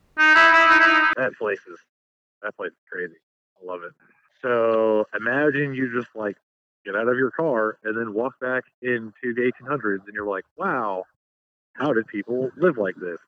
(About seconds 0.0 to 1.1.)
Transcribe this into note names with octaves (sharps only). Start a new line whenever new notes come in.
D#4
E4
E4
D#4
E4
D#4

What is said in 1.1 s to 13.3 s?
That place is that place is crazy. I love it. So imagine you just like get out of your car and then walk back into the 1800s, and you're like, wow, how did people live like this?